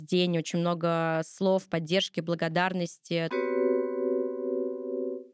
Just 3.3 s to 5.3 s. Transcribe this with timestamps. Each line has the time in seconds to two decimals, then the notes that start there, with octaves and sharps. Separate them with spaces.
3.31 B3 C4 F#4 G4 B4 C#5